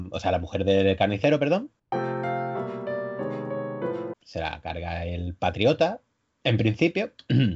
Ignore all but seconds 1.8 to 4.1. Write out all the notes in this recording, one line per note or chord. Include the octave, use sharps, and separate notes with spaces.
C3 F3 A3 G5
F5
B2 G3 A#3 E5
D5
C3 D#3 G#3 B3 C#5
C#5
A2 F3 A3 B4